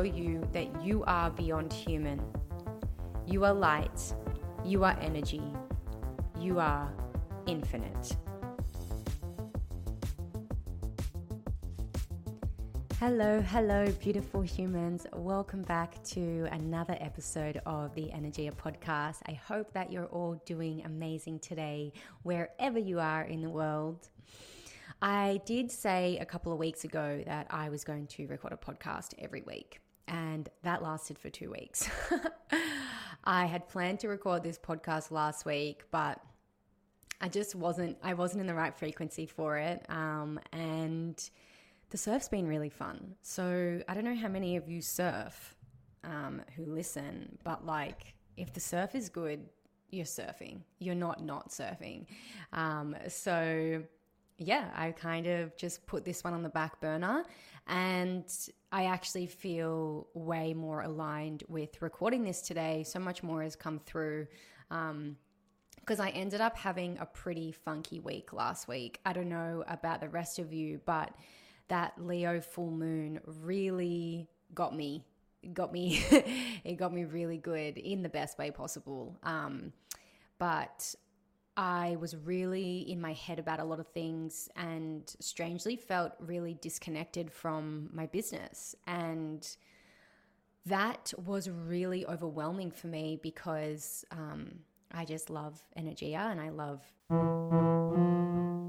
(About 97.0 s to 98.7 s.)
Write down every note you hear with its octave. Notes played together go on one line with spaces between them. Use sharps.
E3
E3
F3